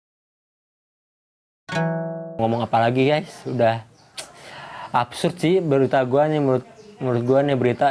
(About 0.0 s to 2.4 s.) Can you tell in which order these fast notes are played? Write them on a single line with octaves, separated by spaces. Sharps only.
F#4 F#3 E3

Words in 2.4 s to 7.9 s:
ngomong apa lagi guys. Udah absurd sih berita gua nih menurut menurut gua nih berita.